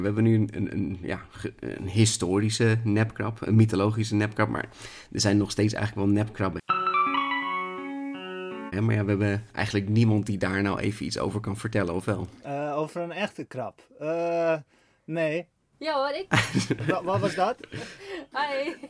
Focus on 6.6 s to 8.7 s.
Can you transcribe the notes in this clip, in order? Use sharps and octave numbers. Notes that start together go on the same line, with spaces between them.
F#3 E6
E6
D6
C#4
B5
C#6
B5
F#3 C#6
C#4
F#3
A3 C#4